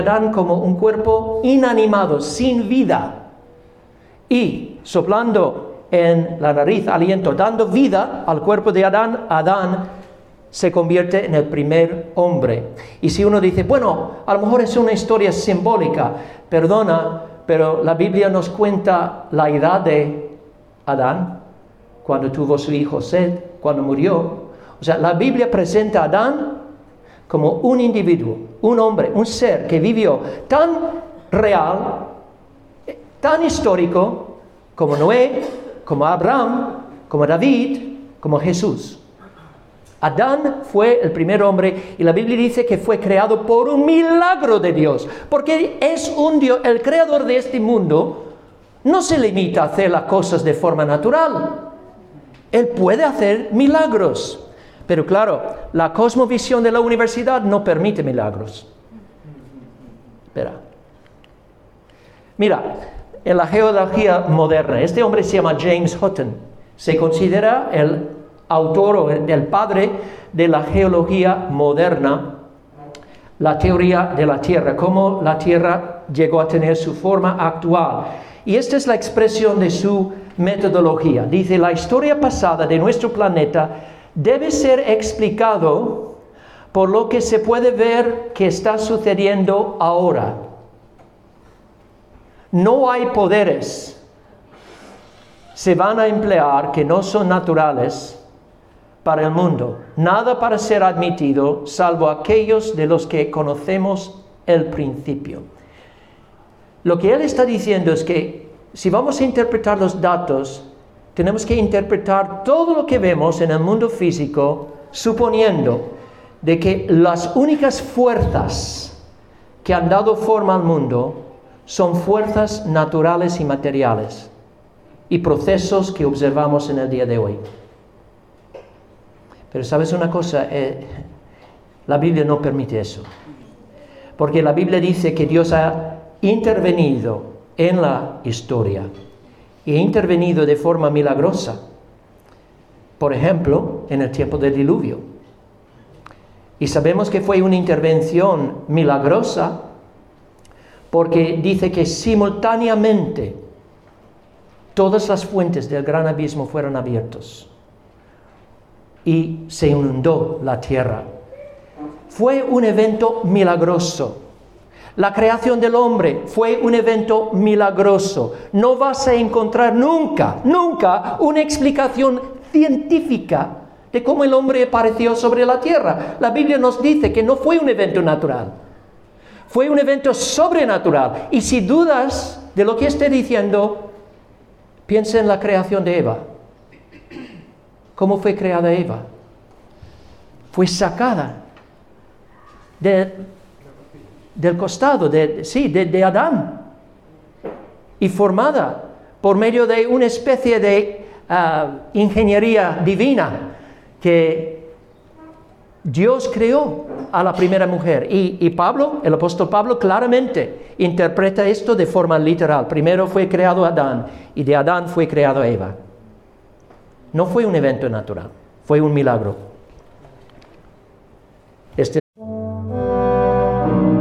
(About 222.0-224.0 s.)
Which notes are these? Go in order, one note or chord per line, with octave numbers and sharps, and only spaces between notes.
G2 A3
B1 G3 B3
B2 D#3 F#3 D4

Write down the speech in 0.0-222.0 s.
Adán como un cuerpo inanimado, sin vida. Y soplando en la nariz aliento, dando vida al cuerpo de Adán, Adán se convierte en el primer hombre. Y si uno dice, bueno, a lo mejor es una historia simbólica, perdona, pero la Biblia nos cuenta la edad de Adán, cuando tuvo su hijo Seth, cuando murió. O sea, la Biblia presenta a Adán como un individuo, un hombre, un ser que vivió tan real, tan histórico como Noé, como Abraham, como David, como Jesús. Adán fue el primer hombre y la Biblia dice que fue creado por un milagro de Dios, porque es un Dios, el creador de este mundo, no se limita a hacer las cosas de forma natural. Él puede hacer milagros. Pero claro, la cosmovisión de la universidad no permite milagros. Espera. Mira, en la geología moderna, este hombre se llama James Hutton. Se considera el autor o el padre de la geología moderna, la teoría de la Tierra, cómo la Tierra llegó a tener su forma actual. Y esta es la expresión de su metodología. Dice, la historia pasada de nuestro planeta debe ser explicado por lo que se puede ver que está sucediendo ahora. No hay poderes. Se van a emplear que no son naturales para el mundo. Nada para ser admitido salvo aquellos de los que conocemos el principio. Lo que él está diciendo es que si vamos a interpretar los datos, tenemos que interpretar todo lo que vemos en el mundo físico suponiendo de que las únicas fuerzas que han dado forma al mundo son fuerzas naturales y materiales y procesos que observamos en el día de hoy. Pero sabes una cosa, eh, la Biblia no permite eso. Porque la Biblia dice que Dios ha intervenido en la historia y ha intervenido de forma milagrosa. Por ejemplo, en el tiempo del diluvio. Y sabemos que fue una intervención milagrosa porque dice que simultáneamente todas las fuentes del gran abismo fueron abiertos y se inundó la tierra. Fue un evento milagroso. La creación del hombre fue un evento milagroso. No vas a encontrar nunca, nunca una explicación científica de cómo el hombre apareció sobre la tierra. La Biblia nos dice que no fue un evento natural, fue un evento sobrenatural. Y si dudas de lo que esté diciendo, piensa en la creación de Eva. ¿Cómo fue creada Eva? Fue sacada del costado, de, sí, de, Adán, y formada por medio de una especie de ah, ingeniería divina que Dios creó a la primera mujer. Y, y, Pablo, el apóstol Pablo, claramente interpreta esto de forma literal. Primero fue creado Adán y de Adán fue creado Eva. No fue un evento natural, fue un milagro. Este